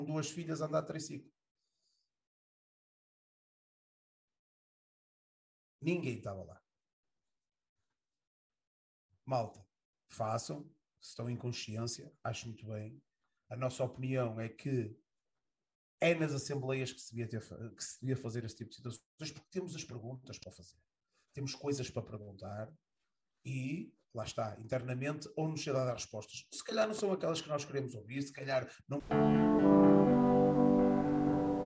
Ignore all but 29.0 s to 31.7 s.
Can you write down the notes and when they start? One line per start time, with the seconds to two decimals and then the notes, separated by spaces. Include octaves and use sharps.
29.11 D2 F3 A3
29.34 D3
29.59 D3 E3 G3
29.83 D2
30.06 G1 G3 B3
30.31 D3
30.54 G2 G3 B3
30.79 G1
31.03 D3 G3 B3
31.27 E1